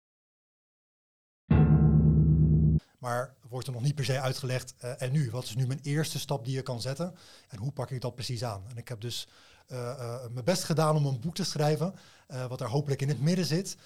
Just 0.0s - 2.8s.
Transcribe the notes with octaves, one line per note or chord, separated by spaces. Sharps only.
G#1 D2 F3 A3